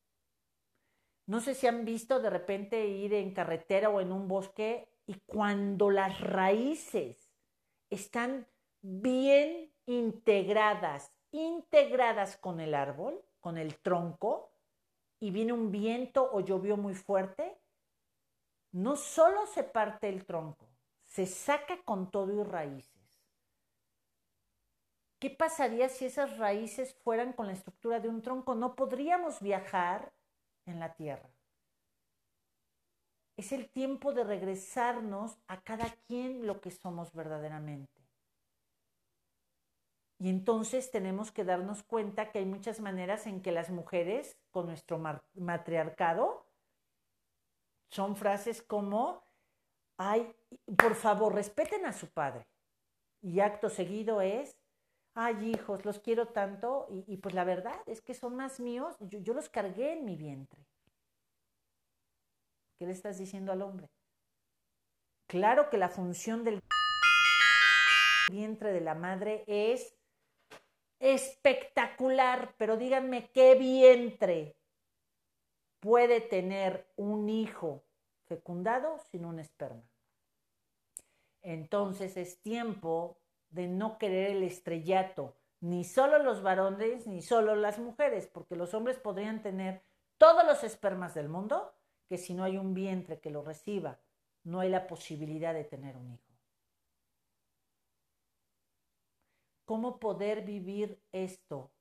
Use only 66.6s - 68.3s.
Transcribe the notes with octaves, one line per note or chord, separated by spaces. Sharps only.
D#6 A6
D#6 F6 C7 D#7 F7
C7 C#7 F#7
G#6 A#6 B6 C#7 G7
G6 B6 G7
D#6 D7 D#7 F7